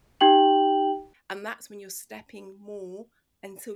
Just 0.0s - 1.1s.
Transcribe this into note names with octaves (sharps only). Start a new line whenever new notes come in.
D#4 G4 G5 F#7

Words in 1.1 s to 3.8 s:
and that's when you're stepping more until